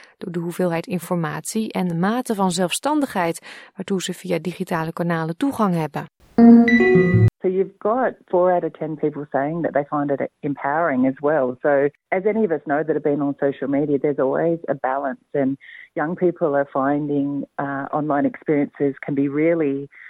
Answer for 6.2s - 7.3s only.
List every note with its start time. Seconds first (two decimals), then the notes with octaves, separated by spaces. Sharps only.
6.38 A#3
6.51 B3
6.68 B6
6.80 F#4
6.95 F3
7.14 A2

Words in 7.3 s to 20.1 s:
So you've got four out of ten people saying that they find it empowering as well. So as any of us know that have been on social media, there's always a balance, and young people are finding uh, online experiences can be really